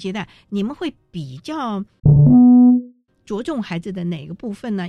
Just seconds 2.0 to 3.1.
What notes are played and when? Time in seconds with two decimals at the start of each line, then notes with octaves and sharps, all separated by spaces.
2.05 D3
2.16 D3
2.26 B3